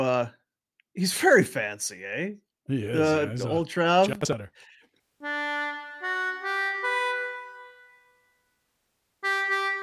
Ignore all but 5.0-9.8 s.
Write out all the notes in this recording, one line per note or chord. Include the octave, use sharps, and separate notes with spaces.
D4
F#4
G4
B4
G4
G4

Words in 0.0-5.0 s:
uh He's very fancy, eh? He is. Uh, yeah, the old Trav.